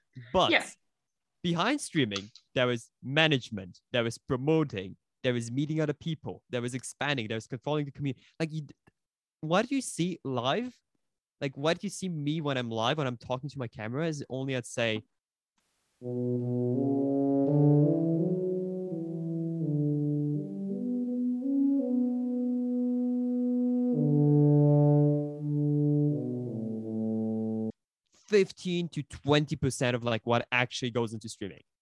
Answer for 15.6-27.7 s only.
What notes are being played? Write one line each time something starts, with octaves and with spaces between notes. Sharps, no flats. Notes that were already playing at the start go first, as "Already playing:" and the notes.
B2
B2
C#3
D3
E3
F#3
E3
D3
G3
B3
B3
C#4
B3
D3
D3
B2
A2
A2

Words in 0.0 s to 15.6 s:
But behind streaming, there is management, there is promoting, there is meeting other people, there is expanding, there is controlling the community. Like you, what do you see live, like what do you see me when I'm live, when I'm talking to my camera, is only I'd say